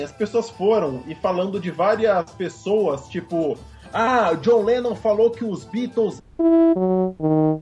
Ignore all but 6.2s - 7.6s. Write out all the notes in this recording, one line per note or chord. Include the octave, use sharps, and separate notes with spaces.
E4
F#3
D#3